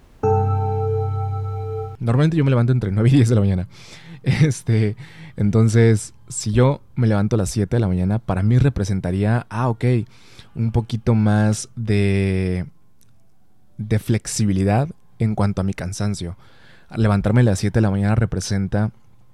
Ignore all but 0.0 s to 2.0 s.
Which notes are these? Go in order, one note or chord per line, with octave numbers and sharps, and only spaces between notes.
G2 C3 A4 G5 E6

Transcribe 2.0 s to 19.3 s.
Normalmente yo me levanto entre 9 y 10 de la mañana. Este, entonces, si yo me levanto a las 7 de la mañana, para mí representaría, ah, ok, un poquito más de, de flexibilidad en cuanto a mi cansancio. Levantarme a las 7 de la mañana representa